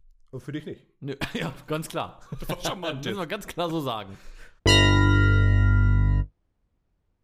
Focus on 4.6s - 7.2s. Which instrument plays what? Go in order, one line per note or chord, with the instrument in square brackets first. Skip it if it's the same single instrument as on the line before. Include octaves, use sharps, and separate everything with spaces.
[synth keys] G1 B5 F6 A#6